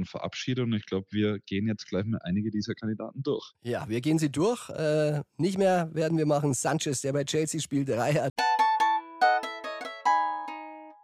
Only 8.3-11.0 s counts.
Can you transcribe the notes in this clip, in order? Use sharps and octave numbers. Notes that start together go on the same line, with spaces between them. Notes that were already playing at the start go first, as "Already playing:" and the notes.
B4 F#5 A5
A5 C#6
E4 A5 C#6
A4 D#5 F#5
E5
C#5 D#5
F#5
E5
D#4 G#5 B5
D#4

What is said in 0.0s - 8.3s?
verabschiedet und ich glaube, wir gehen jetzt gleich mal einige dieser Kandidaten durch. Ja, wir gehen sie durch. Äh, nicht mehr werden wir machen Sanchez, der bei Chelsea spielt, Reiher,